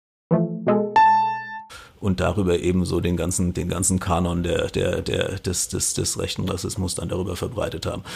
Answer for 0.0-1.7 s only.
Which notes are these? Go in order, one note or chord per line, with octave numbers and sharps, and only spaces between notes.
E3 F3 A3
B2 G#3 A4
A5